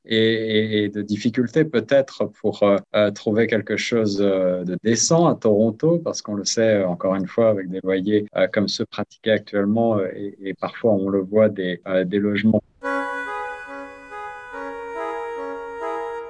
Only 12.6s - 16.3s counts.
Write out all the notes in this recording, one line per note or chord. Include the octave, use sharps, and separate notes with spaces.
C#4 B4
G#4
C#4
G#4
C#4 A#4
E4 G#4
C#4
E4 G#4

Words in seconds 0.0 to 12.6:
et, de difficultés peut-être pour trouver quelque chose de décent à Toronto, parce qu'on le sait encore une fois avec des loyers comme ceux pratiqués actuellement et, et, parfois on le voit des, des logements